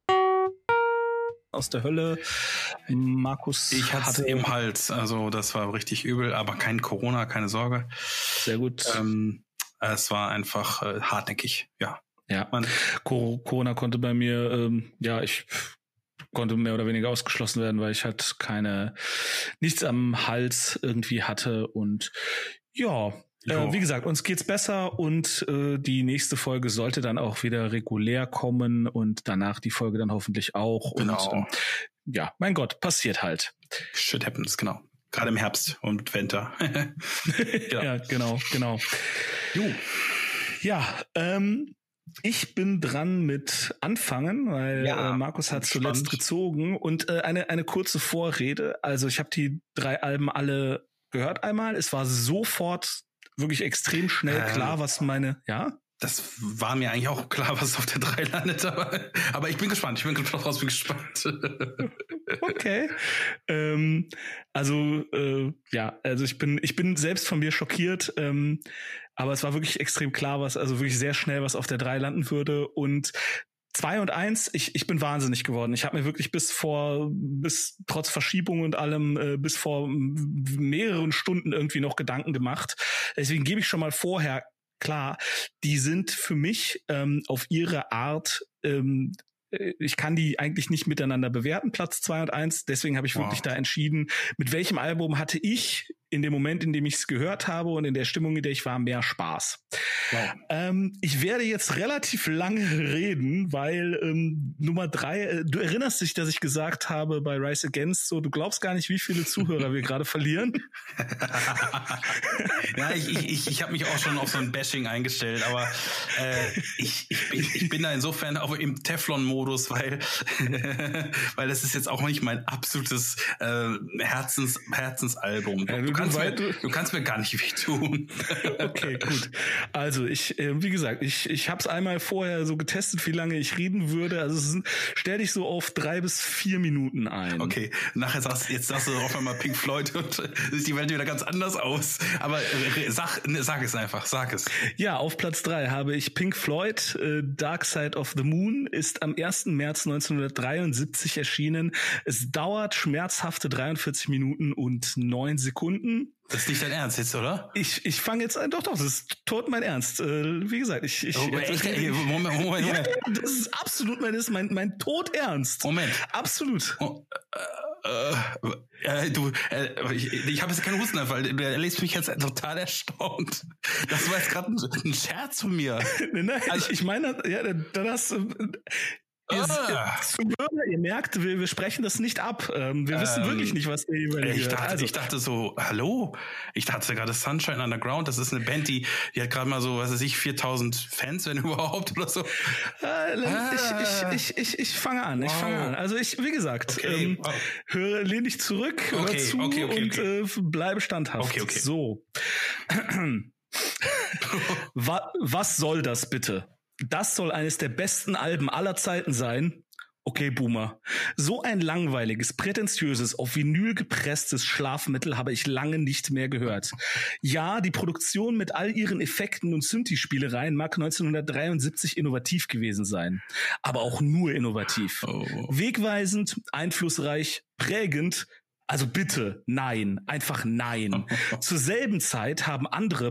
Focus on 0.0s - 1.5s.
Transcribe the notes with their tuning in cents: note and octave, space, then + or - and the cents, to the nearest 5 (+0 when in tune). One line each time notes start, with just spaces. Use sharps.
F#4 +35
A#4 +5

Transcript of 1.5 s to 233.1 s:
aus der Hölle. Markus. Ich hatte, hatte im Hals. Also das war richtig übel, aber kein Corona, keine Sorge. Sehr gut. Ähm, es war einfach äh, hartnäckig, ja. Ja, Man, Corona konnte bei mir, ähm, ja, ich konnte mehr oder weniger ausgeschlossen werden, weil ich halt keine nichts am Hals irgendwie hatte und ja, äh, wie gesagt, uns geht's besser und äh, die nächste Folge sollte dann auch wieder regulär kommen und danach die Folge dann hoffentlich auch. Genau. Und, äh, ja, mein Gott, passiert halt. Shit happens, genau. Gerade im Herbst und Winter. ja. ja, genau, genau. Jo. Ja, ähm, ich bin dran mit anfangen, weil ja, äh, Markus hat zuletzt spannend. gezogen und äh, eine eine kurze Vorrede. Also ich habe die drei Alben alle gehört einmal. Es war sofort wirklich extrem schnell ähm, klar, was meine, ja? Das war mir eigentlich auch klar, was auf der 3 landet, aber, aber ich bin gespannt. Ich bin gespannt, bin gespannt. okay. Ähm, also äh, ja, also ich bin ich bin selbst von mir schockiert, ähm, aber es war wirklich extrem klar, was also wirklich sehr schnell was auf der 3 landen würde und Zwei und eins, ich, ich bin wahnsinnig geworden. Ich habe mir wirklich bis vor, bis trotz Verschiebung und allem, äh, bis vor mehreren Stunden irgendwie noch Gedanken gemacht. Deswegen gebe ich schon mal vorher klar, die sind für mich ähm, auf ihre Art ähm, äh, ich kann die eigentlich nicht miteinander bewerten, Platz zwei und eins. Deswegen habe ich wow. wirklich da entschieden, mit welchem Album hatte ich in dem Moment, in dem ich es gehört habe und in der Stimmung, in der ich war, mehr Spaß. Wow. Ähm, ich werde jetzt relativ lange reden, weil ähm, Nummer drei, äh, du erinnerst dich, dass ich gesagt habe bei Rise Against, so du glaubst gar nicht, wie viele Zuhörer wir gerade verlieren. ja, ich, ich, ich, ich habe mich auch schon auf so ein Bashing eingestellt, aber äh, ich, ich, bin, ich bin da insofern auch im Teflon-Modus, weil, weil das ist jetzt auch nicht mein absolutes äh, Herzens, Herzensalbum. Ja, kannst mir, du kannst mir gar nicht wehtun. okay, gut. Also ich, äh, wie gesagt, ich, ich habe es einmal vorher so getestet, wie lange ich reden würde. Also es sind, stell dich so auf drei bis vier Minuten ein. Okay, nachher sagst jetzt sagst du auf einmal Pink Floyd und sieht die Welt wieder ganz anders aus. Aber äh, sag, sag es einfach, sag es. Ja, auf Platz drei habe ich Pink Floyd, äh, Dark Side of the Moon ist am 1. März 1973 erschienen. Es dauert schmerzhafte 43 Minuten und neun Sekunden. Minuten. Das ist nicht dein Ernst jetzt, oder? Ich, ich fange jetzt an, doch, doch, das ist tot mein Ernst. Äh, wie gesagt, ich, ich, oh, echt? Ich, Moment, Moment, Moment. Ja, das ist absolut mein, ist mein, mein Tod Ernst. Moment. Absolut. Oh, äh, äh, du, äh, ich, ich habe jetzt keinen Hustenanfall. Du erlebst mich jetzt total erstaunt. Das war jetzt gerade ein, ein, Scherz von mir. nein, nein, also, ich, ich meine, ja, dann hast du Ihr, ah. Zuhörer, ihr merkt, wir, wir sprechen das nicht ab. Ähm, wir ähm, wissen wirklich nicht, was ihr über ich dachte, also. ich dachte so, hallo? Ich dachte gerade Sunshine Underground, das ist eine Band, die, die hat gerade mal so, was weiß ich, 4000 Fans, wenn überhaupt oder so. Äh, ah. ich, ich, ich, ich, fange an, ich wow. fange an. Also ich, wie gesagt, okay. ähm, wow. höre, lehn dich zurück, hör okay. zu okay, und äh, bleibe standhaft. Okay, okay. So. was soll das bitte? Das soll eines der besten Alben aller Zeiten sein. Okay, Boomer. So ein langweiliges, prätentiöses, auf Vinyl gepresstes Schlafmittel habe ich lange nicht mehr gehört. Ja, die Produktion mit all ihren Effekten und Synthi-Spielereien mag 1973 innovativ gewesen sein. Aber auch nur innovativ. Oh. Wegweisend, einflussreich, prägend, also bitte, nein, einfach nein. Zur selben Zeit haben andere